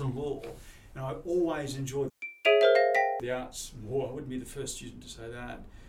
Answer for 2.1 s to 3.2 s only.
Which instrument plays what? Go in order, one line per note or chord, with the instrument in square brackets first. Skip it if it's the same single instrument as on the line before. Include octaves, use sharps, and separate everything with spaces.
[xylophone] D7
G#4 C#5 E5 D7 D#7 F7
A#4 C5 E5
F5 A#6
G5 A#6 B6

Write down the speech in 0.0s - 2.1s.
and law, and I always enjoyed